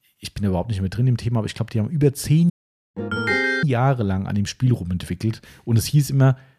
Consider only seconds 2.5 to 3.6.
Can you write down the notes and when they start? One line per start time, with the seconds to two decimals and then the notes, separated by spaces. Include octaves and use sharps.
2.96 G#2 A#3 F4
3.11 A2 A#3 F6
3.27 C4 G4 G#4 G6 A#6 C7
3.44 G6